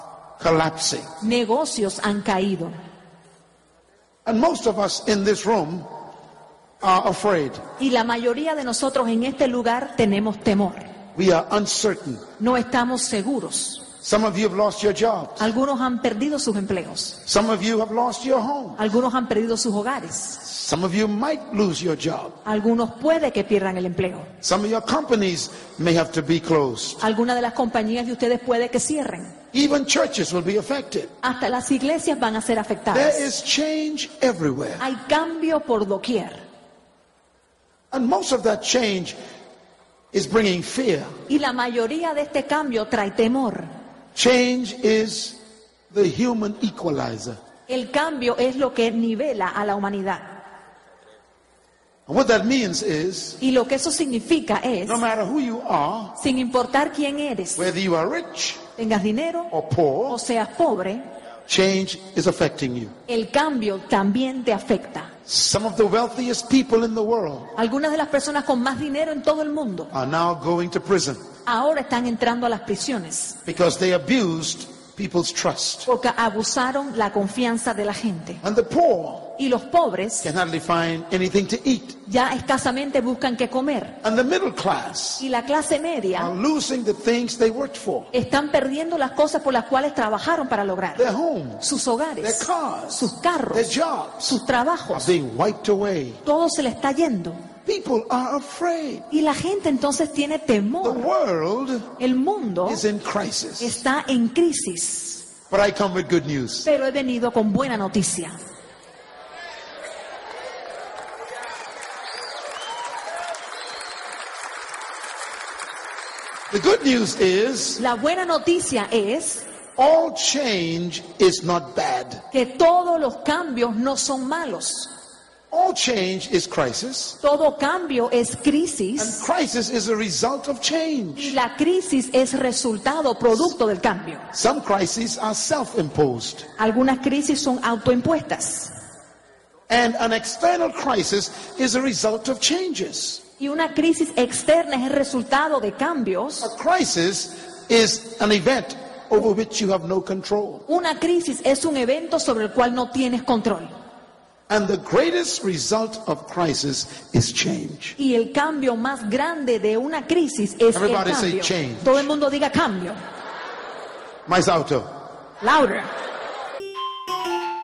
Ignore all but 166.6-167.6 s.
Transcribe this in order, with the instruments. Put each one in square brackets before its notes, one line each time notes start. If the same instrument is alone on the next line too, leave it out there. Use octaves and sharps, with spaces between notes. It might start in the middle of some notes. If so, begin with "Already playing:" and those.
Already playing: [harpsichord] G4
[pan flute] C6
[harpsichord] F#4 [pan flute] C6
[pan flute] B5
[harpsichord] F4 [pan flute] A5
[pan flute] A5